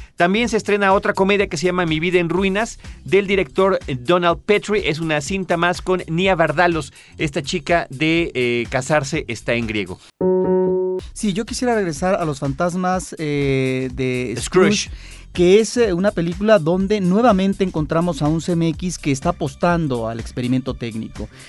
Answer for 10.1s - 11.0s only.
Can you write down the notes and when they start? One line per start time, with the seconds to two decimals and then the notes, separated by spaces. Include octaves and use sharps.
10.21 F#3
10.44 F#3
10.67 F#3